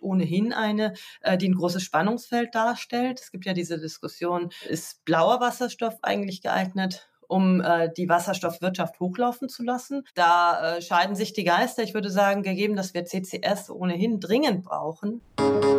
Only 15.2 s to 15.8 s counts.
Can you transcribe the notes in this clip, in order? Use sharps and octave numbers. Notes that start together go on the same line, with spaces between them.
G#2 C#3
G#3
C#3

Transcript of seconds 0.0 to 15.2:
ohnehin eine, äh, die ein großes Spannungsfeld darstellt. Es gibt ja diese Diskussion, ist blauer Wasserstoff eigentlich geeignet um äh, die Wasserstoffwirtschaft hochlaufen zu lassen. Da äh, scheiden sich die Geister. Ich würde sagen, gegeben, dass wir CCS ohnehin dringend brauchen,